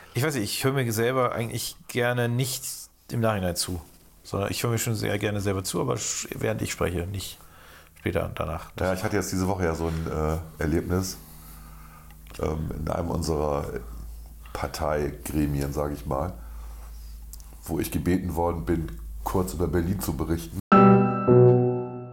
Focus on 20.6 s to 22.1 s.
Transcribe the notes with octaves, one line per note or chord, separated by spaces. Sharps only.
B2 G3 E6
B2 F#3